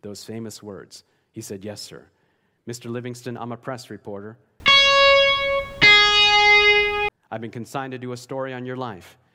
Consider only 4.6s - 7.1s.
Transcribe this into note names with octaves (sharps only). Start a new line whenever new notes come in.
C#5
G#4